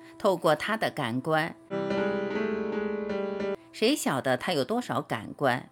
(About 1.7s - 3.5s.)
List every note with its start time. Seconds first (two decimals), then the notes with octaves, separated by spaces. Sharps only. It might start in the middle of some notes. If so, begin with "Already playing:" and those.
Already playing: C3 E3 G3
1.90 G3
1.97 G#3
2.30 G#3
2.35 A3
2.72 G#3
3.09 G3
3.40 G3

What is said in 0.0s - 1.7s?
透过他的感官，